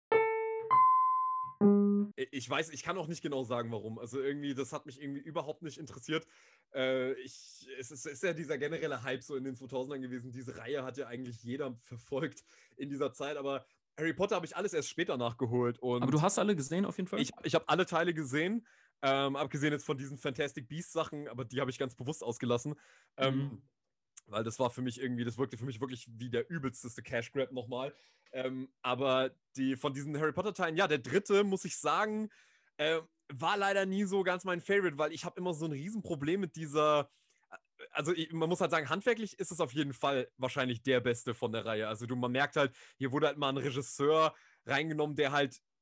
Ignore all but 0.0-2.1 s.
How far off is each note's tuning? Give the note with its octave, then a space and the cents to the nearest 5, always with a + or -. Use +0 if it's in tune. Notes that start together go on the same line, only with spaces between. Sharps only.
A4 +20
C6 -30
G#3 -40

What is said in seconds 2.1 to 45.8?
ich weiß, ich kann auch nicht genau sagen, warum. Also irgendwie, das hat mich irgendwie überhaupt nicht interessiert. Äh, ich, es, ist, es ist ja dieser generelle Hype so in den 2000ern gewesen. Diese Reihe hat ja eigentlich jeder verfolgt in dieser Zeit, aber Harry Potter habe ich alles erst später nachgeholt. Und aber du hast alle gesehen auf jeden Fall? Ich, ich habe alle Teile gesehen, ähm, abgesehen jetzt von diesen Fantastic Beasts Sachen, aber die habe ich ganz bewusst ausgelassen. Ähm, mhm. Ähm, weil das war für mich irgendwie, das wirkte für mich wirklich wie der übelste Cash Grab nochmal. Ähm, aber die von diesen Harry Potter Teilen, ja, der dritte, muss ich sagen, äh, war leider nie so ganz mein Favorite, weil ich habe immer so ein Riesenproblem mit dieser. Also ich, man muss halt sagen, handwerklich ist es auf jeden Fall wahrscheinlich der beste von der Reihe. Also du, man merkt halt, hier wurde halt mal ein Regisseur reingenommen, der halt